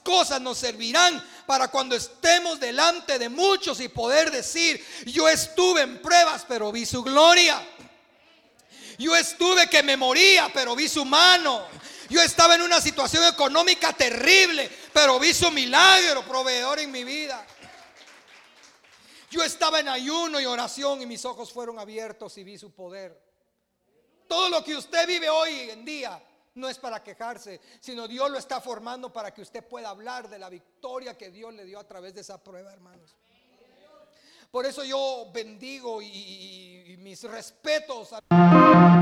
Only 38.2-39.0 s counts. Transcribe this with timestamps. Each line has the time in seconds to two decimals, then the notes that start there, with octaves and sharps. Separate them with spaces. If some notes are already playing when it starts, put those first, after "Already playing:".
38.31 F3
38.52 C4 D#4
38.73 F3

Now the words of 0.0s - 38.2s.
cosas nos servirán para cuando estemos delante de muchos y poder decir, yo estuve en pruebas, pero vi su gloria. Yo estuve que me moría, pero vi su mano. Yo estaba en una situación económica terrible, pero vi su milagro proveedor en mi vida. Yo estaba en ayuno y oración y mis ojos fueron abiertos y vi su poder. Todo lo que usted vive hoy en día no es para quejarse, sino Dios lo está formando para que usted pueda hablar de la victoria que Dios le dio a través de esa prueba, hermanos. Por eso yo bendigo y, mis respetos a